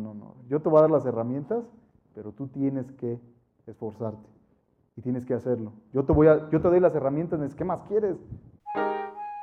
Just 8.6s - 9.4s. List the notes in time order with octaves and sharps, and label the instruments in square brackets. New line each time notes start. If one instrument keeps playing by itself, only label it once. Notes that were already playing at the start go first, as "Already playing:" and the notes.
[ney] G#5
[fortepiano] G#3 D#4 G4 A#4 [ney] G5
[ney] G#5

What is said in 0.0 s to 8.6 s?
no, no, yo te voy a dar las herramientas, pero tú tienes que esforzarte y tienes que hacerlo. Yo te, voy a, yo te doy las herramientas, ¿qué más quieres?